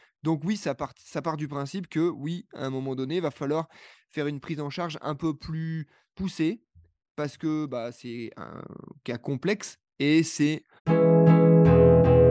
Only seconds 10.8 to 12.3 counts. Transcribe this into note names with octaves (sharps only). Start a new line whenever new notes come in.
E3 G#3 C#4 E4
E3 G#3 C#4 E4
E2 B2 G#3 C4
E2 B2 G#3 C4